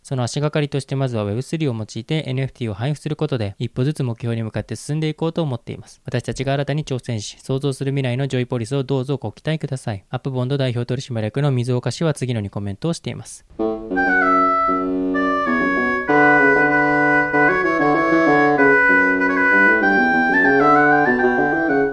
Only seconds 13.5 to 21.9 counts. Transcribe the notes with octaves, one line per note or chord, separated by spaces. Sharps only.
A2
F#2
G5
F#2 F#5
E5
F#2
D5
E2 C#5
F#2
B2
D3 B4
C#3
D3
B4
D3 B4
F#3 C#5
E3 C#5
D3 C#5
E3 C#5
E3
D3
C#3 B4
F#2
B4
C#5
B4
G2
A2
G2 G5
E2
E2
F#2 A5
C#3 G5
D3 E5
F#5
G5
B2 A5
B2 G5
D3
E3
C#3 F#5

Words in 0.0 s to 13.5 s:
その足がかりとしてまずは Web3 を用いて NFT を配布することで、一歩ずつ目標に向かって進んでいこうと思っています。私たちが新たに挑戦し、創造する未来のジョイポリスをどうぞご期待ください。アップボンド代表取締役の水岡氏は次のようにコメントをしています。